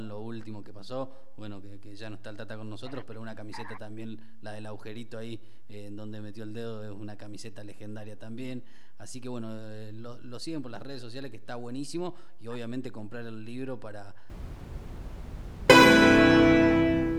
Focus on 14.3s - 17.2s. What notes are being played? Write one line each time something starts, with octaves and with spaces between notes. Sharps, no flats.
G2 C3 E3 A3 E4 B4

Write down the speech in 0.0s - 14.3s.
en lo último que pasó. Bueno, que, ya no está el Tata con nosotros, pero una camiseta también, la del agujerito ahí, eh, en donde metió el dedo, es una camiseta legendaria también. Así que bueno, lo, lo siguen por las redes sociales, que está buenísimo. Y obviamente comprar el libro para